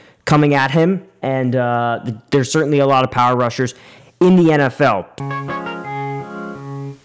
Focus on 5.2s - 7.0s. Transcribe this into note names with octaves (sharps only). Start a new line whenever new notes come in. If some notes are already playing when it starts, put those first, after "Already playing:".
Already playing: C#3
C#5
F3 G#3 C#4 C#5
A#4
C#3 G#4
F3 G#3 C#4
C#3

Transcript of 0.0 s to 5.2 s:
coming at him, and there's certainly a lot of power rushers in the NFL.